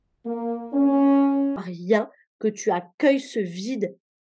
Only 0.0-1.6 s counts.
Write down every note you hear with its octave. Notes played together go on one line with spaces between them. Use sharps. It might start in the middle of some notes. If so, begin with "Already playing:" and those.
A#3
C#4